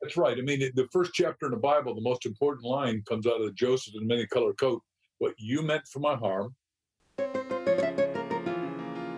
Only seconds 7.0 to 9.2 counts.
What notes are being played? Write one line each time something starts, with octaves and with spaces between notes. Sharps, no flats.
C4 C#5
C4 C5
F4 C5
F3 C#5
C#5
C#3 E5
C#3 C#5
A#3 A#4
F3 A#4
E3 F4
C#3
A#3
F4